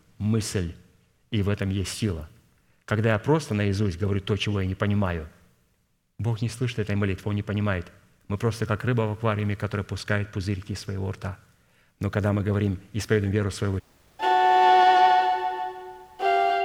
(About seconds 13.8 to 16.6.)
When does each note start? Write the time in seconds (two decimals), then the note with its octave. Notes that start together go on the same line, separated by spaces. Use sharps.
14.21 F#4 A5
16.20 G4 F5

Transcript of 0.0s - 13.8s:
мысль, и в этом есть сила. Когда я просто наизусть говорю то, чего я не понимаю, Бог не слышит этой молитвы, Он не понимает. Мы просто как рыба в аквариуме, которая пускает пузырьки из своего рта– но когда мы говорим «исповедуем веру своего